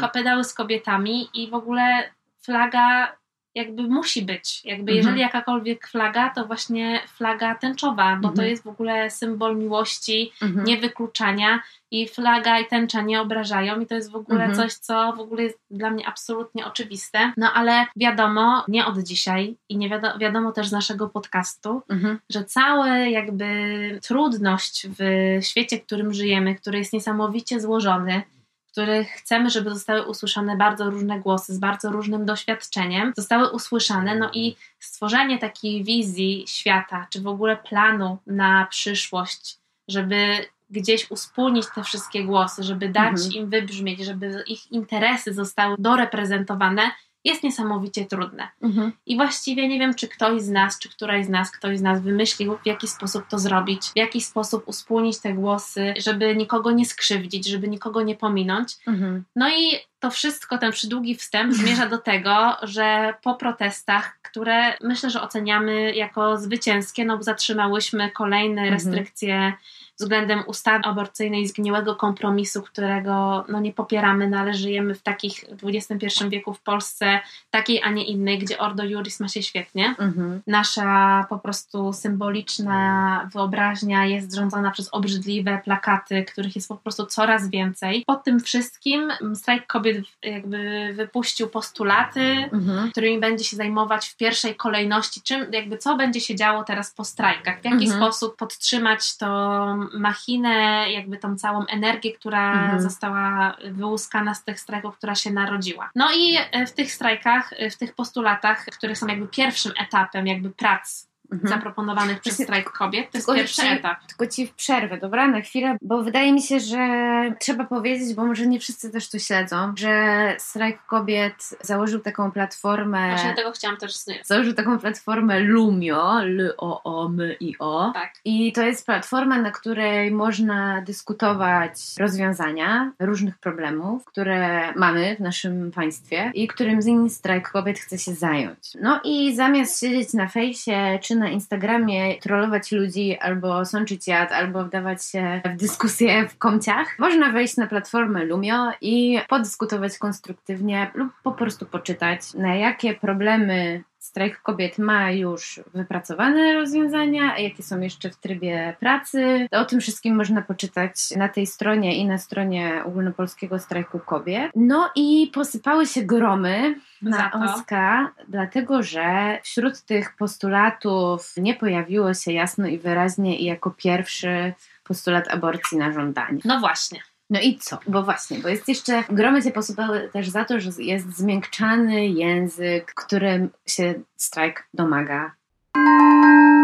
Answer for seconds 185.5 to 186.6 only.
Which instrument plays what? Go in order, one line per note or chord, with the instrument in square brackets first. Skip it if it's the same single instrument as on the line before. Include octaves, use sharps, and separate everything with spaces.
[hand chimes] D4 C6
A#5
D4 A5
A5
D4 A#5
D4